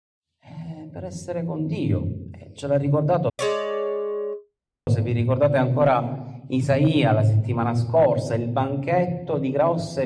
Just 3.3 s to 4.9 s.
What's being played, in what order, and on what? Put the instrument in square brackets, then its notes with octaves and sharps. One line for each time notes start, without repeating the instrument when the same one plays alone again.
[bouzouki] G#3 C#5 D5